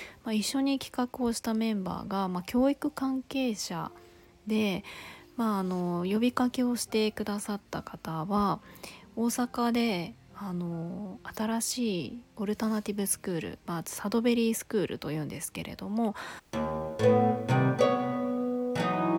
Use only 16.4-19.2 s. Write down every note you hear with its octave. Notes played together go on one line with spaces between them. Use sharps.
D#2
A2 B3
C3 D#3 G3
B3 C#5
E3 F#3 D#4